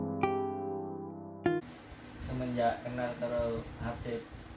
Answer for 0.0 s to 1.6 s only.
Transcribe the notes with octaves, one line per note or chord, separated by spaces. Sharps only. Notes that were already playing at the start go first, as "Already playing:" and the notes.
Already playing: G2 E3 G#3 C4
G4
D#3 F4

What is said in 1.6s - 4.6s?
semenjak kenal karo Habib